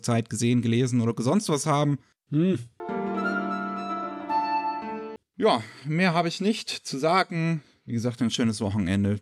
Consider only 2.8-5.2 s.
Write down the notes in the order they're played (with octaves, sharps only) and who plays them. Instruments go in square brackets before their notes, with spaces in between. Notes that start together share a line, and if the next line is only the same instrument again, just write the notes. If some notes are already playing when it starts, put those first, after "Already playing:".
Already playing: [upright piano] F4 A4
G3 A#3
F4
[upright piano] E4 [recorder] E6
[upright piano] D4 F4 [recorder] F6
[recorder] E6
[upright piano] F4 [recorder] E6
[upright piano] E4
D4 F4
E4
[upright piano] D4 F4 [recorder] A5
[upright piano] A3